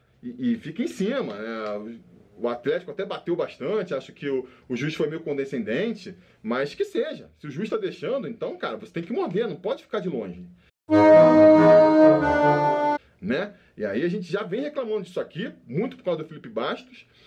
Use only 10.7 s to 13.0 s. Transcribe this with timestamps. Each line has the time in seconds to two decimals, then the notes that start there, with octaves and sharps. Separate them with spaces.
10.91 G#2 D#4
11.12 E3 G#3 B3
11.34 G#2
11.55 E3 G#3 B3
11.77 D#2
11.98 D3 F3
12.20 D#2 D4
12.41 D3 F3
12.63 C3